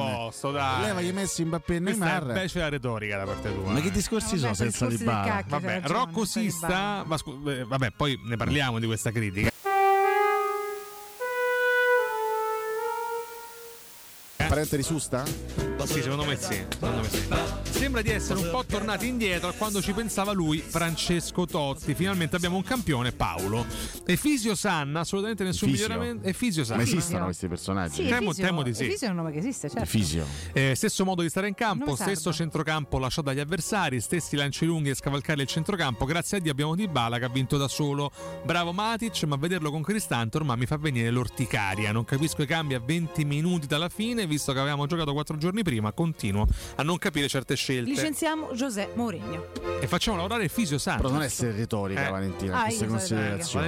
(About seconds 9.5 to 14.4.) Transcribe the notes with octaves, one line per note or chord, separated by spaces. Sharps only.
G4
G#4
B4
A4
A#4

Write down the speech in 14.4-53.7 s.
È eh. parente di Susta? Sì, secondo me sì. secondo me sì. Sembra di essere un po' tornati indietro a quando ci pensava lui, Francesco Totti. Finalmente abbiamo un campione, Paolo. Efisio Sanna, assolutamente nessun Efisio? miglioramento. Efisio Sanna. Ma esistono questi personaggi? Sì, Temo- Efisio- temo di sì. Efisio è un nome che esiste, certo. Fisio. Eh, stesso modo di stare in campo, stesso centrocampo lasciato dagli avversari, stessi lanci lunghi e scavalcare il centrocampo. Grazie a Dio abbiamo Di Bala che ha vinto da solo. Bravo Matic, ma vederlo con Cristante ormai mi fa venire l'orticaria. Non capisco i cambi a 20 minuti dalla fine, visto che avevamo giocato 4 giorni prima. Continuo a non capire certe scelte. Licenziamo José Mourinho. e facciamo lavorare Fisio Sanna. Però non essere retorica, Eh. Valentina, Ah, sono considerazioni.